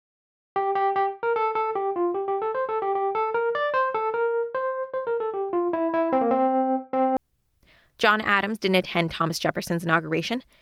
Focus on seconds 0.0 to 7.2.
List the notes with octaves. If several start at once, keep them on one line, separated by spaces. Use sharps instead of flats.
G4
G4
G4
A#4
A4
A4
G4
F4
G4
G4
A4
C5
A4
G4
G4
A4
A#4
D5
C5
A4
A#4
C5
C5
A#4
A4
G4
F4
E4
E4
C4
A#3
C4
C4